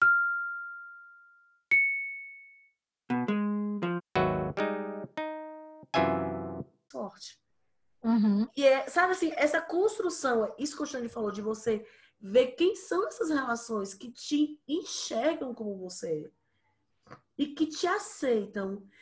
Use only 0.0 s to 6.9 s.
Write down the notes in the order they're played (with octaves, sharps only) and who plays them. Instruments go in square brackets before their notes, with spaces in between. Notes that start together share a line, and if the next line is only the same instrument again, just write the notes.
[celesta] F6
C#7
[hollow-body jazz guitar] B2
G#3
F3
[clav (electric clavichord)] G#1 D#2 F#3 F#4 B4 E5
G3 G#3 D#4
D#4
F#2 C3 E3 F4 E5 G#5